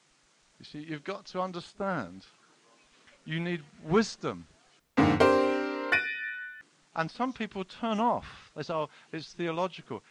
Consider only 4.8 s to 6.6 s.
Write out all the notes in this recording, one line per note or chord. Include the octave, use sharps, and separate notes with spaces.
F2 G#2 D3 A#3
C4 D4 G4 A#4 C5
F#6 A6 A#6 D7 D#7